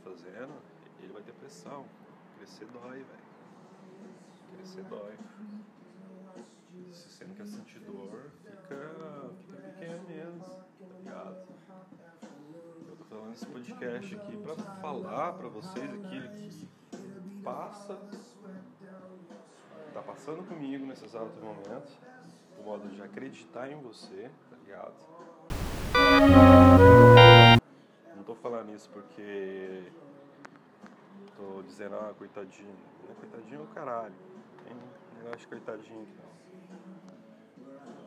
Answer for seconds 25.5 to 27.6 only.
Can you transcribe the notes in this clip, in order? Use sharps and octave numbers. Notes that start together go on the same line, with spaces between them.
C#4 B4 D#5 D6
F#2 C4
A#2 B4
F5 G5 A#5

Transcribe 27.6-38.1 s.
Não tô falando isso porque tô dizendo, ah, coitadinho. Não é coitadinho é o caralho. Tem negócio de coitadinho aqui não.